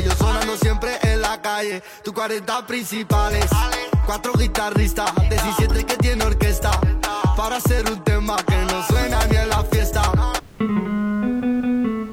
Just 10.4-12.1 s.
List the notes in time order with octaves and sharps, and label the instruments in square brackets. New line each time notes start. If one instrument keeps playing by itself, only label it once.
[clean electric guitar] A3
G#3
F#3
G#3
B3
B3
B3
A3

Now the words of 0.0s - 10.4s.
Yo sonando siempre en la calle, tu 40 principales. Cuatro guitarristas, 17 que tiene orquesta. Para hacer un tema que no suena ni en la fiesta.